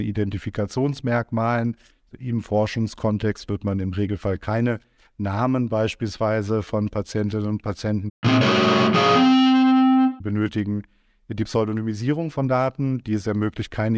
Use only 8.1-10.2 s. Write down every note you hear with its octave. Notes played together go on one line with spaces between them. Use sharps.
A#2 A#3 C4
D3 G3 A3 F#4 A#4 C#5
F3 G#4 D5 F5
C4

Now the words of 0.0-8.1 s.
Identifikationsmerkmalen. Im Forschungskontext wird man im Regelfall keine Namen beispielsweise von Patientinnen und Patienten